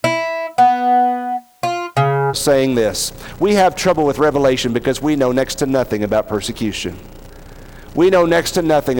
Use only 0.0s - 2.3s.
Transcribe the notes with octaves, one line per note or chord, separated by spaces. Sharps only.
E4
B3
F4
C#3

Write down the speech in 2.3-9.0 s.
saying this We have trouble with Revelation because we know next to nothing about persecution. We know next to nothing